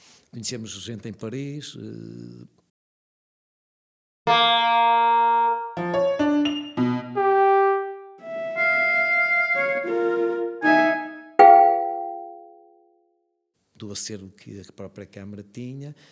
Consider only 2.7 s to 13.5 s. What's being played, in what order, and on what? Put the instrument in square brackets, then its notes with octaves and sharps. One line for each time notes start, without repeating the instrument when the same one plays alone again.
[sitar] A#3
[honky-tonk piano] F3
C#5
D4
F7
B2
[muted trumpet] G4
[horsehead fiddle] E5
[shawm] F5
[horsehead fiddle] C#5
F4 A#4
[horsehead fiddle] D#4 E5 [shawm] G#5
[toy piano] F4 G#4 B4 F5 G5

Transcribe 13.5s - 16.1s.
do acervo que a própria Câmara tinha,